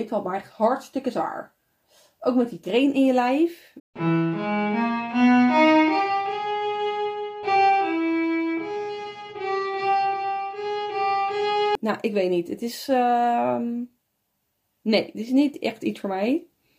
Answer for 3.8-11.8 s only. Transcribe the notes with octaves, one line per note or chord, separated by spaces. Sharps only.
E3
G#3
A#3
B3
D#4
G4
G#4
G4
E4
G#4
G4
G4
G4
G#4
G4
G#4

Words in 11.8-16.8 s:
Nou, ik weet niet. Het is, uh... nee, het is niet echt iets voor mij.